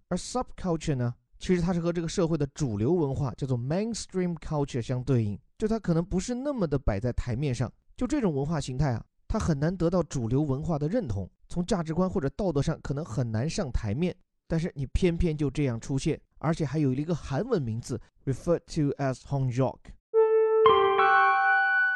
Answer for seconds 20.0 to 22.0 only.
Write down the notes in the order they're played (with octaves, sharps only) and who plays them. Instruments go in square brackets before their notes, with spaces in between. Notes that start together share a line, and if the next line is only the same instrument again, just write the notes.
[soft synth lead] A4
[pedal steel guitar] G4 C6
[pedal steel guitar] G5 C#6 E6 [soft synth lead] F#6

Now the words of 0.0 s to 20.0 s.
而 subculture 呢，其实它是和这个社会的主流文化叫做 mainstream culture 相对应，就它可能不是那么的摆在台面上。就这种文化形态啊，它很难得到主流文化的认同，从价值观或者道德上可能很难上台面。但是你偏偏就这样出现，而且还有一个韩文名字，referred to as Hongjok，